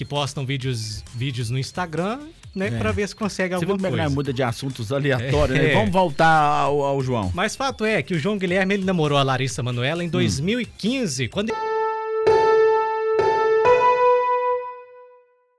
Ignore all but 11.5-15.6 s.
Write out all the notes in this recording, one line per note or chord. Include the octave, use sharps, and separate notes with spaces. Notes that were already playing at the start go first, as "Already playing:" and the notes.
Already playing: A4
A4
A4
B4